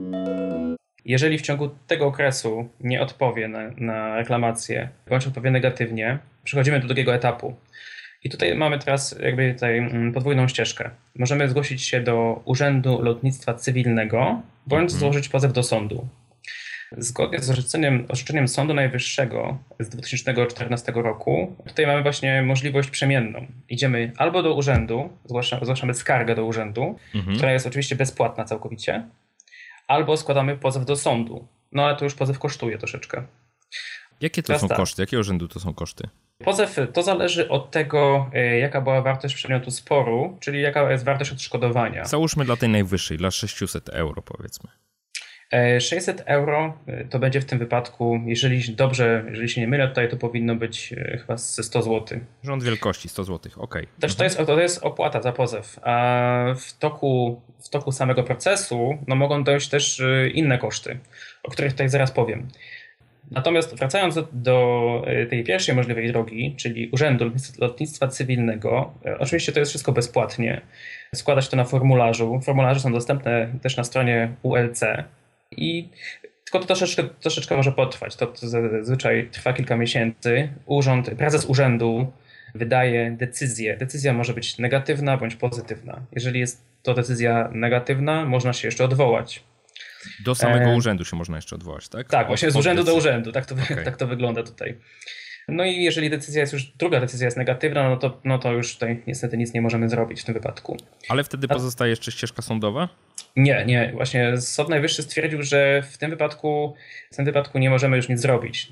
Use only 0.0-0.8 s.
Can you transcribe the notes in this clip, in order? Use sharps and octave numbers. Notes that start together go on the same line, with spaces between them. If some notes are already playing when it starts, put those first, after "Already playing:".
Already playing: F#2
E5
B4
B4
E2 B4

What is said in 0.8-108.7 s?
Jeżeli w ciągu tego okresu nie odpowie na, na reklamację, bądź odpowie negatywnie, przechodzimy do drugiego etapu. I tutaj mamy teraz jakby tutaj mm, podwójną ścieżkę. Możemy zgłosić się do Urzędu Lotnictwa Cywilnego bądź mhm. złożyć pozew do sądu. Zgodnie z orzeczeniem, orzeczeniem Sądu Najwyższego z 2014 roku, tutaj mamy właśnie możliwość przemienną. Idziemy albo do urzędu, zgłaszamy, zgłaszamy skargę do urzędu, mhm. która jest oczywiście bezpłatna całkowicie, albo składamy pozew do sądu. No ale to już pozew kosztuje troszeczkę. Jakie to Teraz są tak. koszty? Jakiego urzędu to są koszty? Pozew to zależy od tego, e, jaka była wartość przedmiotu sporu, czyli jaka jest wartość odszkodowania. Załóżmy dla tej najwyższej, dla 600 euro powiedzmy. 600 e, euro e, to będzie w tym wypadku, jeżeli dobrze, jeżeli się nie mylę, tutaj to powinno być chyba 100 zł. Rząd wielkości 100 zł, ok. Też to, jest, to jest opłata za pozew, a w toku, w toku samego procesu no, mogą dojść też inne koszty, o których tutaj zaraz powiem. Natomiast wracając do, e, tej pierwszej możliwej drogi, czyli Urzędu Lotnictwa Cywilnego, e, oczywiście to jest wszystko bezpłatnie. Składa się to na formularzu. Formularze są dostępne też na stronie ULC i tylko to troszeczkę, troszeczkę może potrwać. To, to zazwyczaj trwa kilka miesięcy. Urząd, prezes urzędu wydaje decyzję. Decyzja może być negatywna bądź pozytywna. Jeżeli jest to decyzja negatywna, można się jeszcze odwołać. Do samego e... urzędu się można jeszcze odwołać, tak? Tak, właśnie z urzędu do urzędu, tak to, okay. tak to wygląda tutaj. No i jeżeli decyzja jest już, druga decyzja jest negatywna, no to, no to już tutaj niestety nic nie możemy zrobić w tym wypadku. Ale wtedy pozostaje jeszcze ścieżka sądowa? Nie, nie. Właśnie Sąd Najwyższy stwierdził, że w tym wypadku, w tym wypadku nie możemy już nic zrobić.